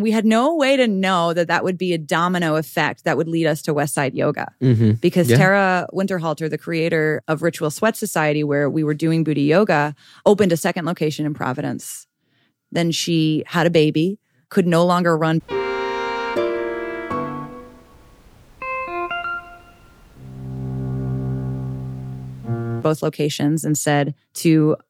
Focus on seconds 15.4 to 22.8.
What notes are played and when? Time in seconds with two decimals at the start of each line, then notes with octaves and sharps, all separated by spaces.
15.51 A#3 C4 G4 A#4
16.36 A#3 E4 F4 A#4 D5
17.10 D3 B3 C#6
18.62 C5
18.88 F4
19.11 F5
19.24 F6
20.19 C2
22.44 A#2